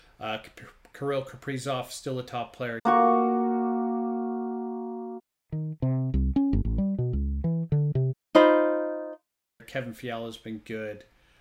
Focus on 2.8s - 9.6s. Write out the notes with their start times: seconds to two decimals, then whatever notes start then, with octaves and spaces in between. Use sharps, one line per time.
2.85 A#3 F#4 C#6
5.52 D#3
5.82 C3
6.14 C2
6.36 C#4
6.53 G1
6.65 A1
6.78 G3
6.98 B2
7.13 C#2
7.44 E3
7.72 D3
7.95 C3
8.35 D#4 F4 C5 B5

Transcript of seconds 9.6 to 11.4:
Kevin Fiala has been good.